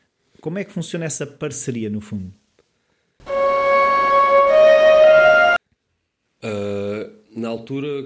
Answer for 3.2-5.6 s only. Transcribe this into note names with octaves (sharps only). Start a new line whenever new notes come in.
C#5
D#5
F5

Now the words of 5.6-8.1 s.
Uh, na altura,